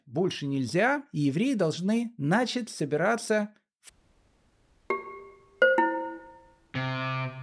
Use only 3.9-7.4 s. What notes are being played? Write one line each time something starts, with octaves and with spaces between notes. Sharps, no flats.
G4
C5
E4
C3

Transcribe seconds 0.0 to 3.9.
больше нельзя, и евреи должны начать собираться в